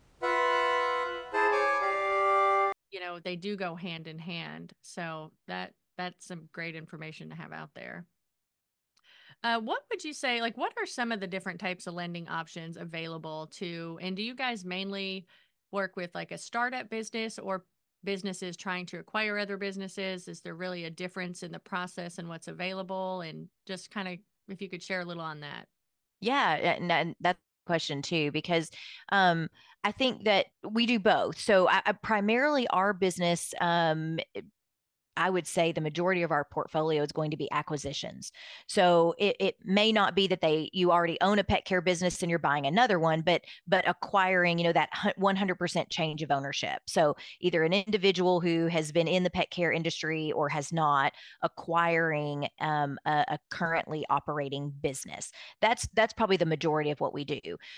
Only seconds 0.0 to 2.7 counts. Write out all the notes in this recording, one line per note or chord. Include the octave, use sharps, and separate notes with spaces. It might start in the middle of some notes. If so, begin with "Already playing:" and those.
F4 B4 E5 F#5
E4 G#4 C5 A5
C#5 G#5 C#6 D6
G4 D5 F5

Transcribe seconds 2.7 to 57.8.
you know, they do go hand in hand. So that that's some great information to have out there. Uh, what would you say, like, what are some of the different types of lending options available to, and do you guys mainly work with like a startup business or businesses trying to acquire other businesses? Is there really a difference in the process and what's available? And just kind of, if you could share a little on that. Yeah, and, that's question too because um, I think that we do both. So I, I primarily our business um, I would say the majority of our portfolio is going to be acquisitions. So it, it may not be that they you already own a pet care business and you're buying another one, but but acquiring, you know, that 100% change of ownership. So either an individual who has been in the pet care industry or has not acquiring um, a, a, currently operating business. That's that's probably the majority of what we do.